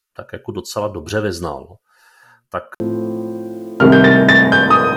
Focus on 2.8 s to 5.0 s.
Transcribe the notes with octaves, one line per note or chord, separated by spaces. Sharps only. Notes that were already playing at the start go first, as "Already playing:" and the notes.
Already playing: A2 F3 C4
C2 C3 D#3 G3 F6
G6
A6
A6
G6
D#6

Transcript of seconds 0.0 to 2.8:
tak jako docela dobře vyznal tak